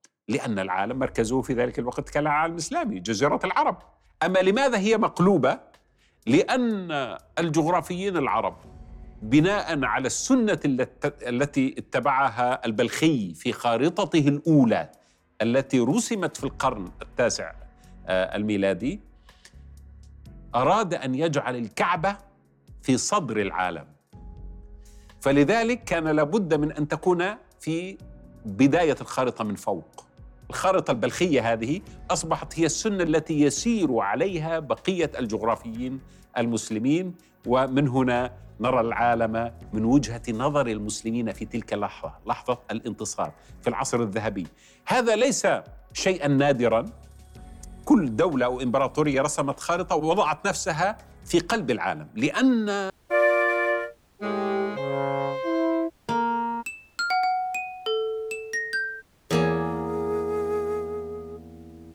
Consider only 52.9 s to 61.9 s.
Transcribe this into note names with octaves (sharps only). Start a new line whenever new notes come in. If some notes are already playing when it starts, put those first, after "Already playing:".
F4 A#4 D5
A2 G#3 G4
C#3 C5
E4
A#3
E7
F6
F#5
F#5
D#7
A4
E7
A#6
G6
E2 A#3 G#4 G#5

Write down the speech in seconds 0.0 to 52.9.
لأن العالم مركزه في ذلك الوقت كان العالم الإسلامي جزيرة العرب أما لماذا هي مقلوبة؟ لأن الجغرافيين العرب بناء على السنة التي اتبعها البلخي في خارطته الأولى التي رسمت في القرن التاسع آه، الميلادي أراد أن يجعل الكعبة في صدر العالم. فلذلك كان لابد من أن تكون في بداية الخارطة من فوق. الخارطة البلخية هذه أصبحت هي السنة التي يسير عليها بقية الجغرافيين المسلمين ومن هنا نرى العالم من وجهة نظر المسلمين في تلك اللحظة، لحظة الانتصار في العصر الذهبي. هذا ليس شيئا نادرا كل دولة أو إمبراطورية رسمت خارطة ووضعت نفسها في قلب العالم، لأن